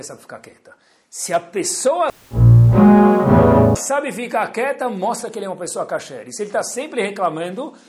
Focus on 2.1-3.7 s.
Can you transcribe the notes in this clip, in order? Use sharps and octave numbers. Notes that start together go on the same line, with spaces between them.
A#1
F#3 G#3 A#3
E2 A2 C#3 G3 B3